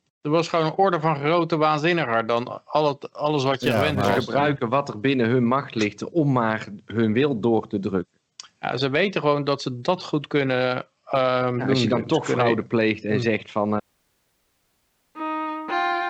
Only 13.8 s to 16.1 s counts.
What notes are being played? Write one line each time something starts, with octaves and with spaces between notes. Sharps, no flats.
D#4
F4 G5